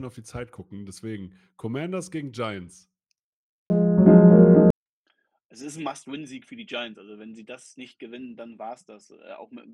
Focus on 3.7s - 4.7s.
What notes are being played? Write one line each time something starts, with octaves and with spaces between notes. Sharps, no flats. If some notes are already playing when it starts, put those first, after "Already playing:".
Already playing: F3 G#3
F#3
F3 G#3
F#3 A#3
F3 G#3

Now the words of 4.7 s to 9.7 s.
Es ist ein Must-Win-Sieg für die Giants. Also wenn sie das nicht gewinnen, dann war es das. Äh, auch mit